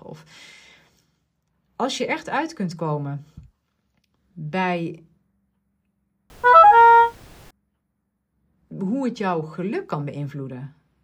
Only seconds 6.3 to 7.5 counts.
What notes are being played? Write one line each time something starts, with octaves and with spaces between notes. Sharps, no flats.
B4
E5
G#5
A#4